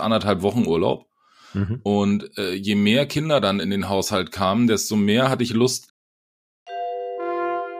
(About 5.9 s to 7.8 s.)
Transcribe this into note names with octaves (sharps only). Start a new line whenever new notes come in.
G4 B4 F5
F4